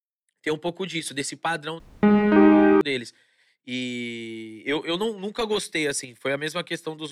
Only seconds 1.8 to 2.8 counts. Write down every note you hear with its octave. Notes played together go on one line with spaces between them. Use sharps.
G#3
D#4 G4